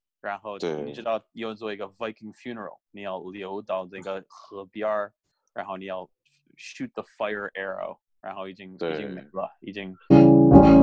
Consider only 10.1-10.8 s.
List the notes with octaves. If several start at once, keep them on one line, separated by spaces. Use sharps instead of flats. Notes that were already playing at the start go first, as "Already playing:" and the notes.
Already playing: C#3 E3 G3
A1 A2 G3 C#4 G4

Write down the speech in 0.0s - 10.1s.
然后对你知道要做一个 Viking funeral，你要流到这个河边儿，然后你要 shoot the fire arrow，然后已经已经没了，已经。